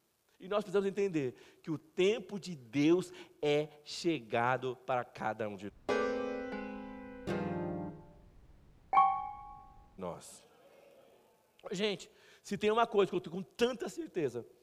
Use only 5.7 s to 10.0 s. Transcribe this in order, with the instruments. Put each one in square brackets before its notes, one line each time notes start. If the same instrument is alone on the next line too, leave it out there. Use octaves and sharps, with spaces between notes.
[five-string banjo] A3 A#3 G#4 [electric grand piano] C4 B4 G6 [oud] D5
[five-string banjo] G#3
[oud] G2 D#3 F3 [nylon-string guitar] G3 F4 G#4
[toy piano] G5 G#5 C#6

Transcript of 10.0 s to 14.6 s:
nós. Gente, se tem uma coisa que eu estou com tanta certeza,